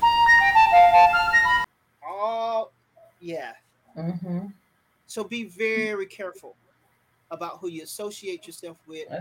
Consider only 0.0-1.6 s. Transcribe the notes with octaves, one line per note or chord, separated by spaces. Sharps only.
A#5
A#6
G5
A5
F5
A5
F6
A#6
B5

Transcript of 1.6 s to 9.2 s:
Oh, yeah. Mm-hmm. So be very careful about who you associate yourself with.